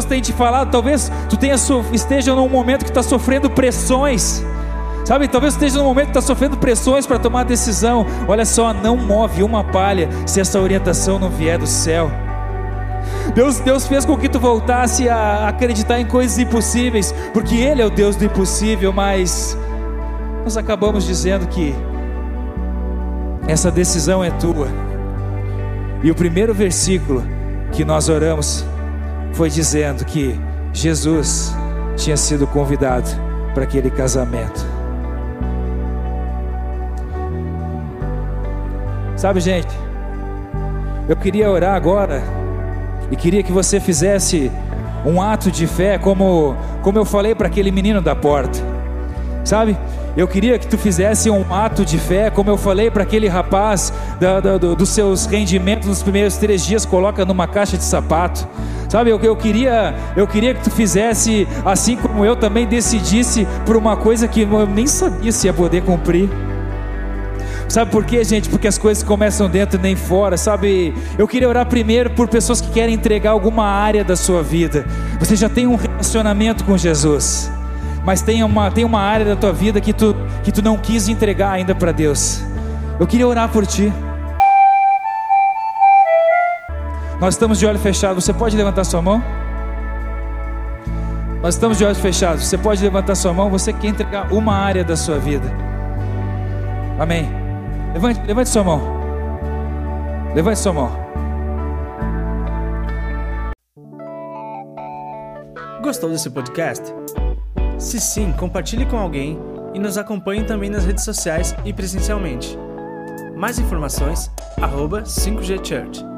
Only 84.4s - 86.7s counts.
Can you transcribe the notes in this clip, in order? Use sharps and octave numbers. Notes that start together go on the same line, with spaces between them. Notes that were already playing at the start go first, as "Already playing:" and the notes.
Already playing: G5
A5
G5
A5
A5
G5
E5
F5